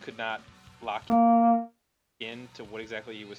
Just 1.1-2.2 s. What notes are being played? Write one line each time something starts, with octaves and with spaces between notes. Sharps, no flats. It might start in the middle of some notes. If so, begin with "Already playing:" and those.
Already playing: A#3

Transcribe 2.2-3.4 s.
in to what exactly he was